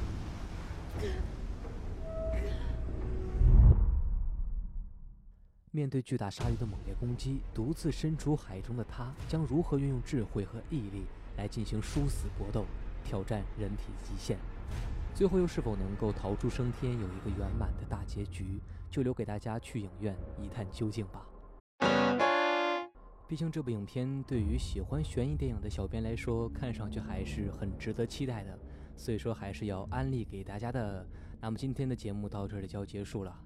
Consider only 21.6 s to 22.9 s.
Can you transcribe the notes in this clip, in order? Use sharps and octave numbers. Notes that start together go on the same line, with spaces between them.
F#1 G3 B3 C#4 F7
D4 F4 C#5 G#5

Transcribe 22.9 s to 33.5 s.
毕竟这部影片对于喜欢悬疑电影的小编来说，看上去还是很值得期待的，所以说还是要安利给大家的。那么今天的节目到这里就要结束了。